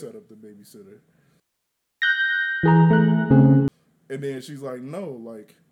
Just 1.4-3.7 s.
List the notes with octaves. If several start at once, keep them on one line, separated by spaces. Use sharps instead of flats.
F#6 G6 A#6
E3 G#4 A#5
A3 F#6
C#3 C4 G#4